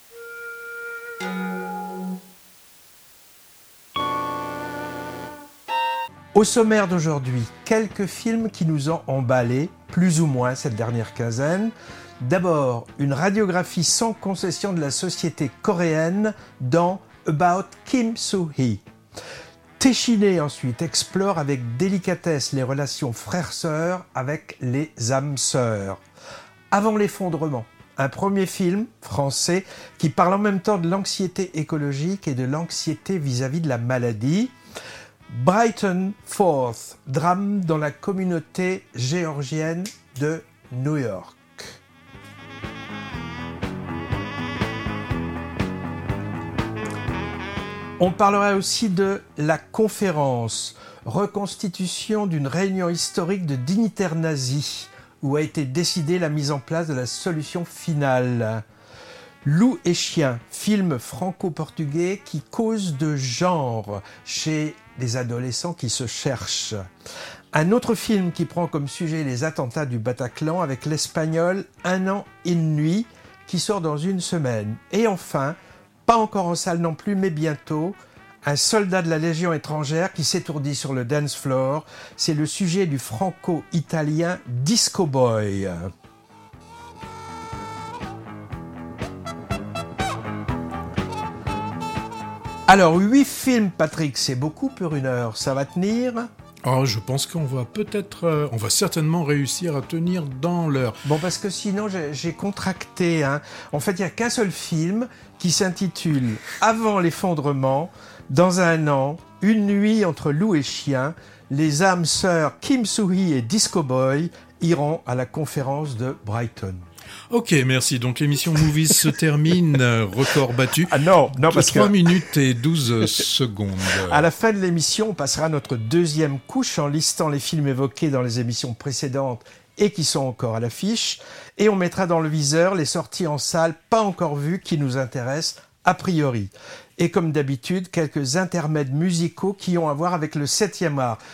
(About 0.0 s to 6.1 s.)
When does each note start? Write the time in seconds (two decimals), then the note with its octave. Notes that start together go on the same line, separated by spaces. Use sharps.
0.11 A#4
1.20 F#3 B3 G#4
3.96 F2 B2 D4 C#6
5.68 C5 E5 A#5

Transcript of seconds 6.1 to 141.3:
Au sommaire d'aujourd'hui, quelques films qui nous ont emballés, plus ou moins cette dernière quinzaine. D'abord, une radiographie sans concession de la société coréenne dans About Kim Soo-hee. Téchiné ensuite explore avec délicatesse les relations frères-sœurs avec les âmes sœurs. Avant l'effondrement, un premier film français qui parle en même temps de l'anxiété écologique et de l'anxiété vis-à-vis de la maladie. Brighton Fourth, drame dans la communauté géorgienne de New York. On parlera aussi de la conférence, reconstitution d'une réunion historique de dignitaires nazis où a été décidée la mise en place de la solution finale. Loup et chien, film franco-portugais qui cause de genre chez des adolescents qui se cherchent. Un autre film qui prend comme sujet les attentats du Bataclan avec l'espagnol Un an, une nuit qui sort dans une semaine. Et enfin, pas encore en salle non plus, mais bientôt, un soldat de la Légion étrangère qui s'étourdit sur le dance floor. C'est le sujet du franco-italien Disco Boy. Alors, huit films, Patrick, c'est beaucoup pour une heure. Ça va tenir? Oh, je pense qu'on va peut-être, euh, on va certainement réussir à tenir dans l'heure. Bon, parce que sinon, j'ai contracté. Hein. En fait, il n'y a qu'un seul film qui s'intitule Avant l'effondrement. Dans un an, une nuit entre loup et chien, les âmes sœurs Kim Soo-hee et Disco Boy iront à la conférence de Brighton. Ok, merci. Donc l'émission Movies se termine, record battu. Ah non, non, parce 3 minutes et 12 secondes. À la fin de l'émission, on passera notre deuxième couche en listant les films évoqués dans les émissions précédentes et qui sont encore à l'affiche. Et on mettra dans le viseur les sorties en salle pas encore vues qui nous intéressent a priori. Et comme d'habitude, quelques intermèdes musicaux qui ont à voir avec le 7e art.